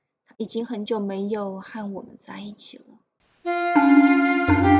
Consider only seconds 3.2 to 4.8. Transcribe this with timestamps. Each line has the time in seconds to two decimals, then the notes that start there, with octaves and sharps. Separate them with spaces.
3.45 F4
3.76 C#4 D4
4.48 F#2 D4
4.62 G4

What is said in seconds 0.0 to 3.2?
他已经很久没有和我们在一起了，